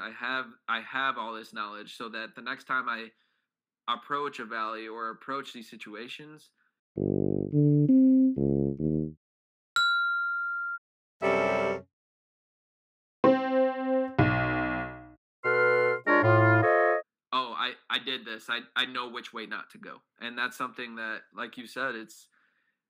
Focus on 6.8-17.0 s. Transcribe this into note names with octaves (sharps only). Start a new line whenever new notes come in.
G1
D3
C4
C#2
D#2
F6
F#2 C3 G3 C#4 A4 E5
C4
B1
B2 A4 B4 C6 F6
G#3 D4 F4 A#4 C#5 D5
A2 F4
F4 A4 C5 C#5 D#5